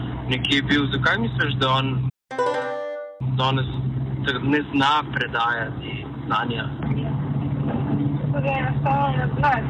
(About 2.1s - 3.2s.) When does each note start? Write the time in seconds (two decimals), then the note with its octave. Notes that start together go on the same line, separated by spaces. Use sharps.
2.31 C4
2.39 B4
2.46 D4
2.54 C4
2.62 D4